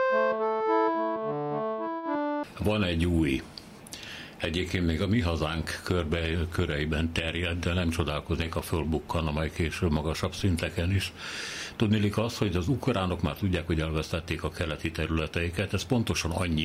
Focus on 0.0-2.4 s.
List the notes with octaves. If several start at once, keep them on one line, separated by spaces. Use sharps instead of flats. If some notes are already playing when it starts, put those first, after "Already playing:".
Already playing: C5
A3
A4
E4
A3
D3
A3
E4
D4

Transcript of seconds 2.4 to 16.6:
Van egy új egyébként még a mi hazánk körbe, köreiben terjed, de nem csodálkoznék, a fölbukkan, amely később magasabb szinteken is. Tudnélik az, hogy az ukránok már tudják, hogy elvesztették a keleti területeiket, ezt pontosan annyi